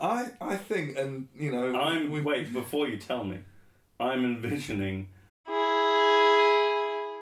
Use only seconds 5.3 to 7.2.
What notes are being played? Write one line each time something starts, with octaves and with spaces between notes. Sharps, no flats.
E4 G#4